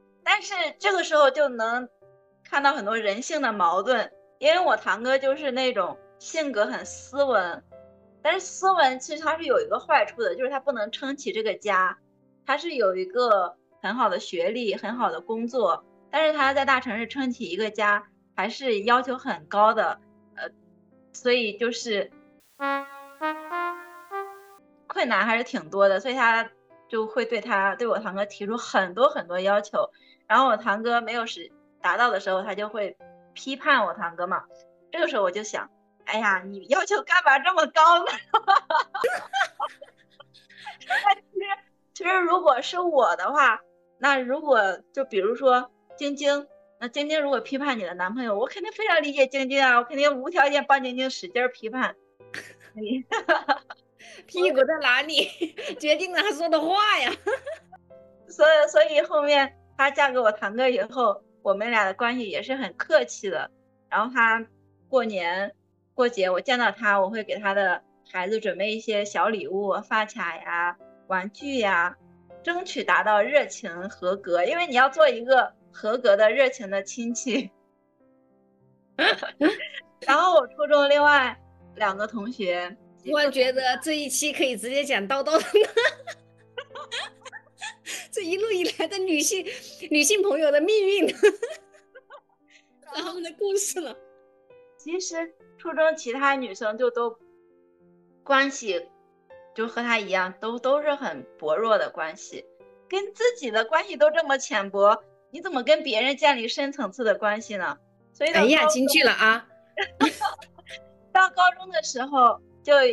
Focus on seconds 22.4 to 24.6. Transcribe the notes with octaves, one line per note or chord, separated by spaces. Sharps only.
C#4
D#4
F4
G4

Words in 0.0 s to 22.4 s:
但是这个时候就能看到很多人性的矛盾，因为我堂哥就是那种性格很斯文，但是斯文其实他是有一个坏处的，就是他不能撑起这个家。他是有一个很好的学历，很好的工作，但是他在大城市撑起一个家还是要求很高的，呃。所以就是